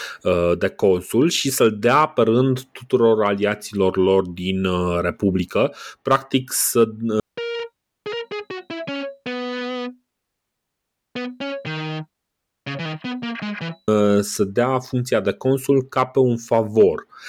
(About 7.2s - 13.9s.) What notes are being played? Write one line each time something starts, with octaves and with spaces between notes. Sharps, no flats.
A#4
G#4
A#4
G#4
F#4
E4
C#4
B3
B3
C#4
D#3
C#3
E3
D#3
B3
A#3
G#3
E3